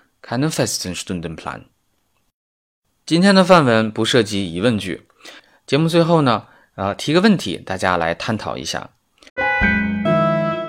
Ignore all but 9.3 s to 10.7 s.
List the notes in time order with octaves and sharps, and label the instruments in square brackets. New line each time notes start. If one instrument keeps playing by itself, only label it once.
[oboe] B4 [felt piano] C5 G#5
[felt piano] F#2 G6 C#7 [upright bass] G#3
[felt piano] D#3 F3 [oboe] E4 [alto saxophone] E5